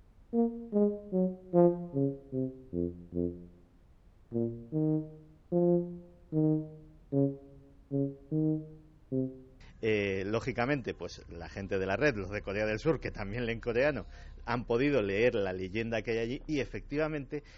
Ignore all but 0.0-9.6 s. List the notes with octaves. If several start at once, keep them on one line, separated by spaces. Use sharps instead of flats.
A#3
G#3
F#3
F3
C#3
C3
F2
F2
A#2
D#3
F3
D#3
C#3
C#3
D#3
C3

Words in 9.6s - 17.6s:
Eh, lógicamente, pues la gente de la red, los de Corea del Sur, que también leen coreano, han podido leer la leyenda que hay allí y efectivamente